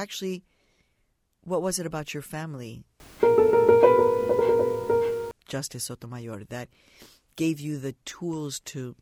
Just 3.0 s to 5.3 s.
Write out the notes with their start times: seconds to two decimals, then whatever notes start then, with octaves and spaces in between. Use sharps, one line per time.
3.23 A#4
3.38 A4
3.53 A#4
3.69 A#4
3.83 B4
3.99 A#4
4.29 B4
4.39 A#4
4.49 A#4
4.59 B4
4.90 A#4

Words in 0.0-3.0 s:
actually, what was it about your family,